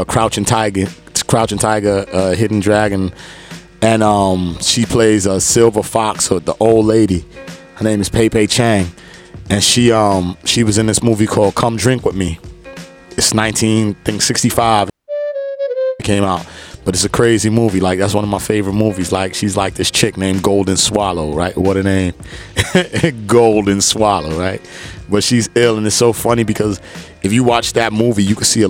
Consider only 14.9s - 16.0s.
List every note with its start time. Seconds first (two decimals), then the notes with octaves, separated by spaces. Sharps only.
15.09 D5
15.34 C#5
15.58 C#5
15.69 B4
15.75 C5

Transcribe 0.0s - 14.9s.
Crouching Tiger, Crouching Tiger, uh, Hidden Dragon, and um she plays a Silver Fox, the old lady. Her name is Pei Pei Chang, and she um she was in this movie called Come Drink with Me. It's 19, I think 65